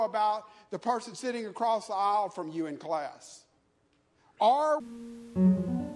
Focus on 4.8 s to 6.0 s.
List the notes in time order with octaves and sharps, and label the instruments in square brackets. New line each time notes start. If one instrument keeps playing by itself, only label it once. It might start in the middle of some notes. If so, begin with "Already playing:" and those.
Already playing: [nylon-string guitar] A#3
F#3
G#3
F3
B3
D4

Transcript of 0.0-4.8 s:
about the person sitting across the aisle from you in class? Are